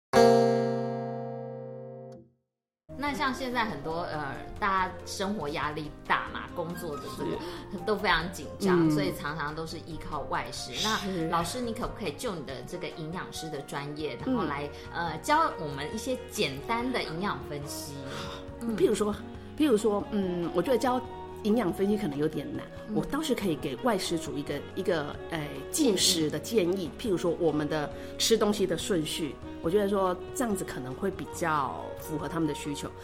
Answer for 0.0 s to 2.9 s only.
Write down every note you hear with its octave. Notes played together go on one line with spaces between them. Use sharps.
C3 A#3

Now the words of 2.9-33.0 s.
那像现在很多呃，大家生活压力大嘛，工作的这个 都非常紧张，所以常常都是依靠外食。那老师，你可不可以就你的这个营养师的专业，然后来呃教我们一些简单的营养分析？譬如说，譬如说，嗯，我觉得教营养分析可能有点难。我倒是可以给外食主一个一个呃进食的建议。譬如说，我们的吃东西的顺序，我觉得说这样子可能会比较符合他们的需求。